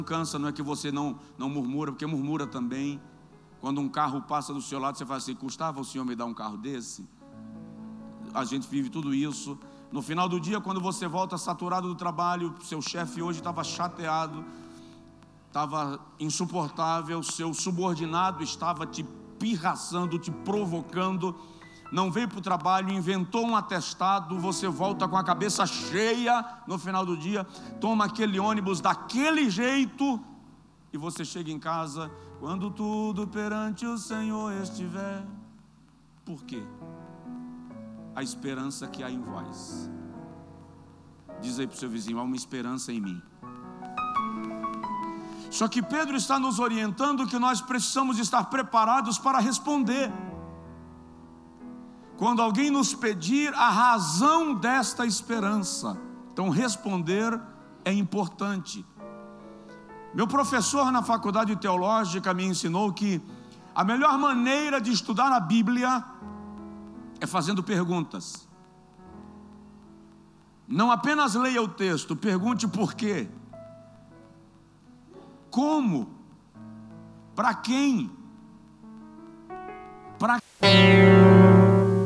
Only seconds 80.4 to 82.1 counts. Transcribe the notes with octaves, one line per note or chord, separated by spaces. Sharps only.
A2 F#3 G3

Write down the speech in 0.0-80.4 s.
cansa, não é que você não, não murmura, porque murmura também. Quando um carro passa do seu lado, você fala assim: custava o senhor me dar um carro desse? A gente vive tudo isso. No final do dia, quando você volta saturado do trabalho, seu chefe hoje estava chateado, estava insuportável, seu subordinado estava te pirraçando, te provocando não veio para o trabalho, inventou um atestado, você volta com a cabeça cheia no final do dia, toma aquele ônibus daquele jeito e você chega em casa quando tudo perante o Senhor estiver. Por quê? A esperança que há em vós. Diz aí para o seu vizinho: há uma esperança em mim. Só que Pedro está nos orientando que nós precisamos estar preparados para responder quando alguém nos pedir a razão desta esperança. Então, responder é importante. Meu professor na faculdade teológica me ensinou que a melhor maneira de estudar a Bíblia é fazendo perguntas. Não apenas leia o texto, pergunte por quê. Como? Para quem? Para